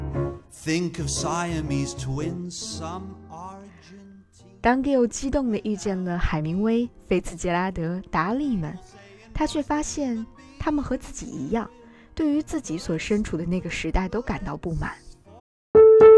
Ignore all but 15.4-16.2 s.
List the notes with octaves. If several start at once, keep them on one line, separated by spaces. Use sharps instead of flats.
A4
A4